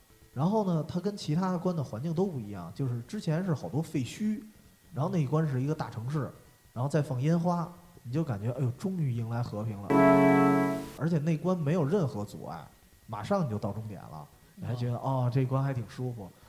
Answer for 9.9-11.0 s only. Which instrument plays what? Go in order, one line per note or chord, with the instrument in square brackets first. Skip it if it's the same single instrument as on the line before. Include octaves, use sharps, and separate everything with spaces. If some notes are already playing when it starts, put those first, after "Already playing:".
Already playing: [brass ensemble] C#3 F#3 A3 E4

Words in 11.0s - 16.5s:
而且那关没有任何阻碍，马上你就到终点了，你还觉得哦，这关还挺舒服。